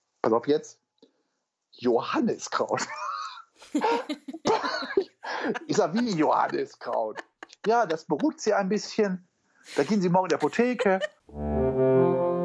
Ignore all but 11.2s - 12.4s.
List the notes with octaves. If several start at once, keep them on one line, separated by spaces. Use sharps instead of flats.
D2
C3
C3
F3
F3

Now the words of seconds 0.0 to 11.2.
Pass auf jetzt. Johanniskraut. ich sage, wie Johanniskraut? Ja, das beruhigt Sie ein bisschen. Da gehen Sie morgen in die Apotheke.